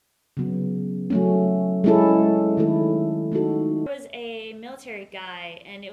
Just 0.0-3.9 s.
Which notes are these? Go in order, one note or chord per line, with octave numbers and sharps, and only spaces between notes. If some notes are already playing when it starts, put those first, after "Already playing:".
C#3 F#3 B3
F#3 A3 C#4
G#3 C#4 E4 A4
D#3 A3 E4 A4
A3 D#4 F#4 A4